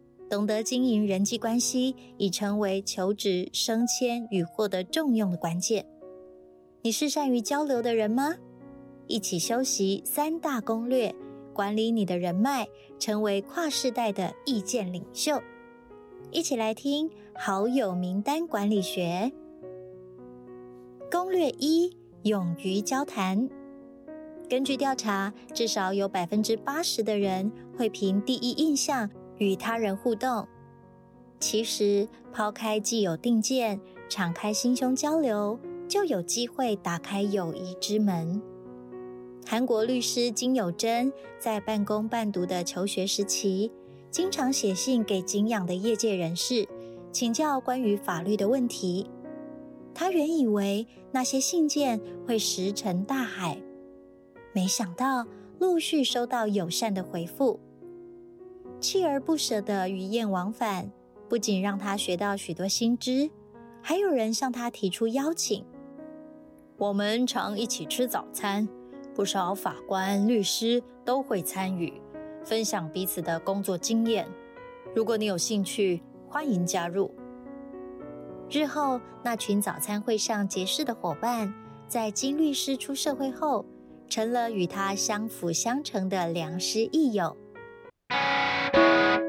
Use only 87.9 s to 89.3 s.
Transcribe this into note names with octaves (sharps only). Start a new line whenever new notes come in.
B3 C#4
G#3 B3 E4 C#5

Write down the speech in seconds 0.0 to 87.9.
懂得经营人际关系已成为求职、升迁与获得重用的关键。你是善于交流的人吗？一起修习三大攻略，管理你的人脉，成为跨世代的意见领袖。一起来听好友名单管理学攻略一：勇于交谈。根据调查，至少有百分之八十的人会凭第一印象与他人互动。其实，抛开既有定见，敞开心胸交流。就有机会打开友谊之门。韩国律师金友珍在半工半读的求学时期，经常写信给敬仰的业界人士，请教关于法律的问题。他原以为那些信件会石沉大海，没想到陆续收到友善的回复，锲而不舍的语言往返，不仅让他学到许多新知，还有人向他提出邀请。我们常一起吃早餐，不少法官、律师都会参与，分享彼此的工作经验。如果你有兴趣，欢迎加入。日后，那群早餐会上结识的伙伴，在金律师出社会后，成了与他相辅相成的良师益友。